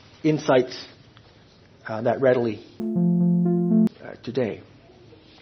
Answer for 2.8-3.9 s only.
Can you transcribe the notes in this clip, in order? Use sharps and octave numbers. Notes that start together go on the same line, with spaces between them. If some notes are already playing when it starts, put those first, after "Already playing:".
Already playing: A3 F4
F3
F3
F4
A3